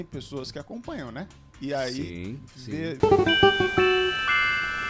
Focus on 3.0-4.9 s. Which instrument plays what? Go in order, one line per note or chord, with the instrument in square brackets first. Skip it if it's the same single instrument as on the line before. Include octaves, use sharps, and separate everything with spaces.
[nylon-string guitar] A4
G4
F#4
[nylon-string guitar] E4 [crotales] G6 D7 F#7
[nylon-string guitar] G4
F#4
[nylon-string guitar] F#4 [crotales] E6 A6 E7
[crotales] D6 F#6 C7 F#7